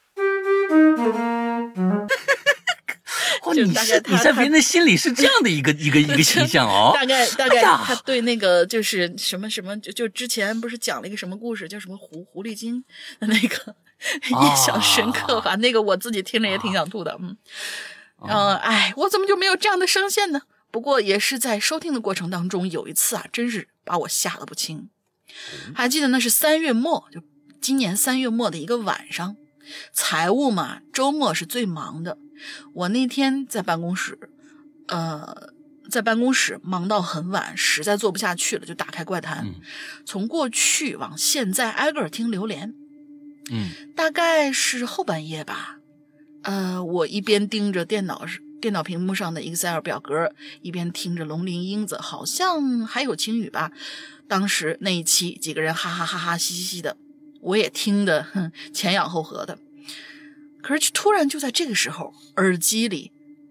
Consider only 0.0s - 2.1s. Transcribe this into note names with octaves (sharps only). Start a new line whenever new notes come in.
G4
G4
D#4
A#3
A3
A#3
F#3
G#3